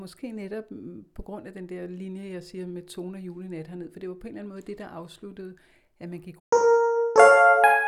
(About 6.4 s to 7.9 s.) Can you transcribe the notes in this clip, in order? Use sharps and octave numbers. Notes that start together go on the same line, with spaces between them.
A#4
A4 C#5 F5
G#5